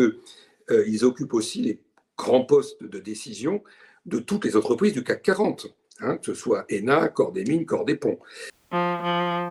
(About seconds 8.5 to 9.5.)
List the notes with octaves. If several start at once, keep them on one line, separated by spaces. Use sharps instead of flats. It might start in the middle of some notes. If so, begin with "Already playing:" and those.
F3
F3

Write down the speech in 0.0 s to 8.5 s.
euh, ils occupent aussi les grands postes de décision de toutes les entreprises du CAC 40. Hein, que ce soit ENA, Corps des Mines, Corps des Ponts.